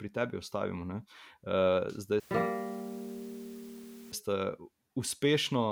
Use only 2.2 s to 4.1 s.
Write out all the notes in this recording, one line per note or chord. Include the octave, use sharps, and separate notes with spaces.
G3 A#3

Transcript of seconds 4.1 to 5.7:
ste uspešno